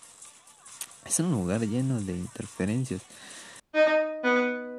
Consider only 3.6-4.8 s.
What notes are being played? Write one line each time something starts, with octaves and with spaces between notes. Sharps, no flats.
D#4
B3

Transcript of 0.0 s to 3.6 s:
Es un lugar lleno de interferencias,